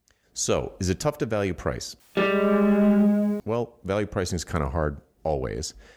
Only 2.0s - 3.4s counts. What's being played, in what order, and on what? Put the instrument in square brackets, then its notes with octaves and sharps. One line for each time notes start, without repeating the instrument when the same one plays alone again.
[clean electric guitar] G3 [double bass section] G#3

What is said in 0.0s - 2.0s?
So, is it tough to value price?